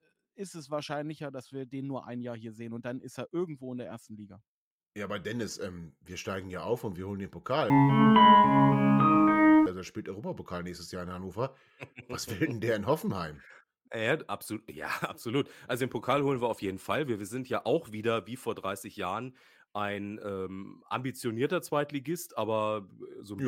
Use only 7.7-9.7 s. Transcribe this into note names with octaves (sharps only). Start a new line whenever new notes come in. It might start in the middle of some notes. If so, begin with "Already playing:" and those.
Already playing: C#3 A5
A3
G#3 B5
C#3
G#3
D#3 D#6
D#4